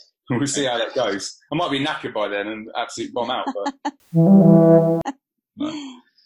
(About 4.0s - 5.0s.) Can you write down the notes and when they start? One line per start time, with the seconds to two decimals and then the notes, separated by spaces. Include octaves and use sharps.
4.12 E3
4.26 G3
4.41 E3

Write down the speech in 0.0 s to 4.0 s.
we'll see how that goes. I might be knackered by then and absolutely bomb out.